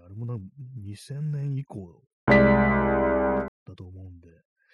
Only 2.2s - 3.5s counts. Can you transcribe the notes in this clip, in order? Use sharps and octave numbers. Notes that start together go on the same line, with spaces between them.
C2 G#3 D5 B6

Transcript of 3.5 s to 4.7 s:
だと思うんで、